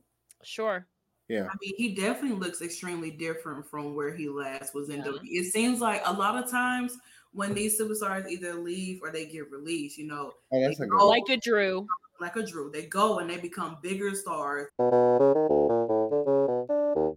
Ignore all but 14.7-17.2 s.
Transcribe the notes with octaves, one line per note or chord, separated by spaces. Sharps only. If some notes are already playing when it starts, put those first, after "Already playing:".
B2
B2
C#3
D#3
D2
A#2
A2
D3
C#3
B2
D4
D#2